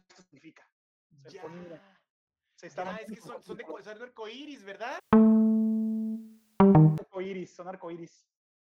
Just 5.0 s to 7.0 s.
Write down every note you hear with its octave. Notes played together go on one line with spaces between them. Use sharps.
A3
G3
D#3